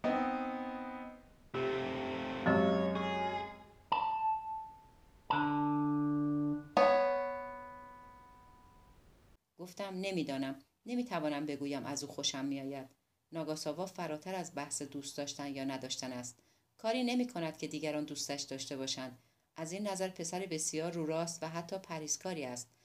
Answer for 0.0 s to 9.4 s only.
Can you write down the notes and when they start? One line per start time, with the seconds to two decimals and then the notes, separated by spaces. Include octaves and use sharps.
0.04 B3 C4 D#4
1.54 C3 A3 G4
2.46 F#2 G#3 C4 G4 C#5 D#5
2.95 G#4 C#6
3.92 A5
5.30 D3 A5
6.77 B3 C#5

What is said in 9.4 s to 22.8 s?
گفتم نمی‌دانم. نمی‌توانم بگویم از او خوشم میآید. ناگاساوا فراتر از بحث دوست داشتن یا نداشتن است. کاری نمی کند که دیگران دوستش داشته باشند. از این نظر پسر بسیار رو راست و حتی پریسکاری است.